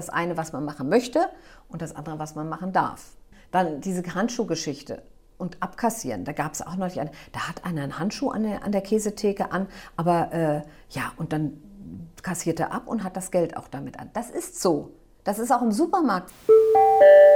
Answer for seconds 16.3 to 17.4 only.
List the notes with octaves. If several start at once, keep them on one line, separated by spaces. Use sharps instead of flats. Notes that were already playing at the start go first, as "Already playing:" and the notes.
A4
G5
D5